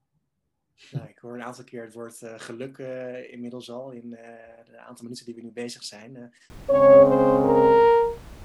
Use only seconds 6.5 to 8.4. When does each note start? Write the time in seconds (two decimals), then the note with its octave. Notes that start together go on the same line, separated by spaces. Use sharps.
6.69 C#3 G#3 C4 C#5
7.07 C5
7.45 A#4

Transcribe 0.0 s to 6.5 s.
Nou, ik hoor een aantal keer het woord uh, geluk inmiddels al in de aantal minuten die we nu bezig zijn.